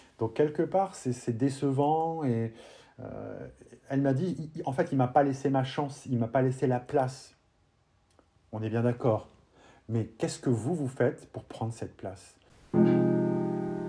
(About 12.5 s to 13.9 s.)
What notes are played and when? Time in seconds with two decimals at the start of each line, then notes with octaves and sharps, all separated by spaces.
12.74 C3 F3 G#3 D#4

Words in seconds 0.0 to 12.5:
Donc quelque part, c'est décevant et euh, elle m'a dit, en fait, il m'a pas laissé ma chance, il m'a pas laissé la place. On est bien d'accord. Mais qu'est-ce que vous, vous faites pour prendre cette place?